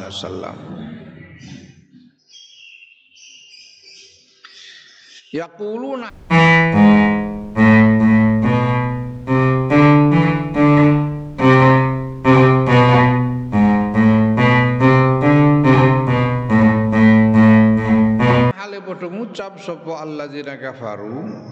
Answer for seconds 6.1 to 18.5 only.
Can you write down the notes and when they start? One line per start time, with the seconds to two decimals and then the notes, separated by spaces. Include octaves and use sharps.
6.31 E3
6.73 G#2
7.57 A2
8.00 A2
8.43 B2
9.28 C3
9.70 D3
10.12 E3
10.55 D3
11.40 C3
12.25 C3
12.68 B2
13.53 G#2
13.94 A2
14.37 B2
14.80 C3
15.22 D3
15.64 C3
16.07 B2
16.50 A2
16.93 A2
17.34 A2
17.77 A2
18.20 B2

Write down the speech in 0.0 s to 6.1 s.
alaihi wasallam. Yaquluna